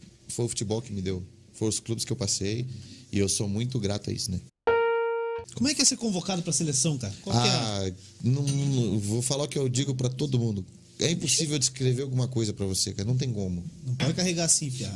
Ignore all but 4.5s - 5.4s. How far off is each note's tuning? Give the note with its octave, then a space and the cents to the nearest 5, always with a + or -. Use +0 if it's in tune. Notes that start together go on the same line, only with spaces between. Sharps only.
A#4 -15